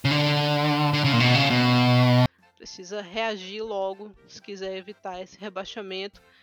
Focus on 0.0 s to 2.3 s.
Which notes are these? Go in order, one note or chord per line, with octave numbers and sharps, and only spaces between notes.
C#3
D3
D3
C#3
A#2
B2
C#3
B2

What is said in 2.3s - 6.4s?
precisa reagir logo se quiser evitar esse rebaixamento.